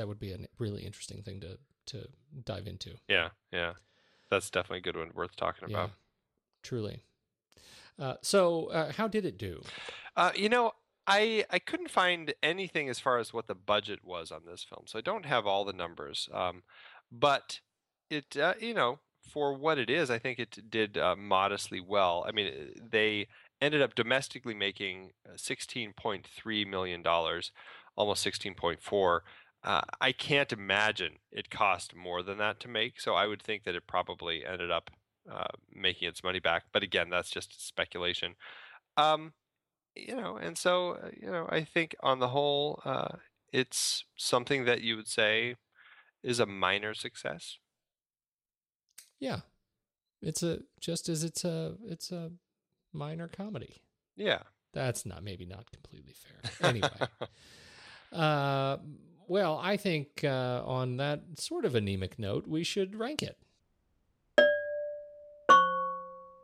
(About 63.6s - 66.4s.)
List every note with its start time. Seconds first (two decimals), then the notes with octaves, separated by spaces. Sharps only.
64.38 D5
65.49 C5 C#6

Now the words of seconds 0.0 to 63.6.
That would be a really interesting thing to to dive into. Yeah, yeah, that's definitely a good one worth talking Yeah, about. truly. Uh, so, uh, how did it do? Uh, you know, I I couldn't find anything as far as what the budget was on this film, so I don't have all the numbers. Um, but it, uh, you know, for what it is, I think it did uh, modestly well. I mean, uh, they ended up domestically making uh, sixteen point three million dollars, almost sixteen point four. Uh, I can't imagine it cost more than that to make, so I would think that it probably ended up uh, making its money back. But again, that's just speculation. Um, you know, and so uh, you know, I think on the whole, uh, it's something that you would say is a minor success. Yeah, it's a just as it's a it's a minor comedy. Yeah. That's not maybe not completely fair. Anyway, uh, well, I think uh, on that sort of anemic note, we should rank it.